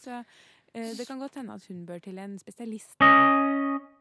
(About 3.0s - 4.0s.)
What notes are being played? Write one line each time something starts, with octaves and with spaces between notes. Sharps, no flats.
C#4 D#5